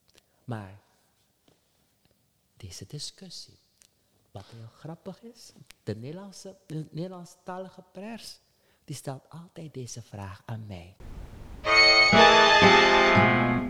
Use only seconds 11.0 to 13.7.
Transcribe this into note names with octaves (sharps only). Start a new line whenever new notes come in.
A2 D#5 C#7
E3 A3 G#4 A#4 D#5 A5
C3 E3 F3 G#3 C4 G4
B2 G#3 A3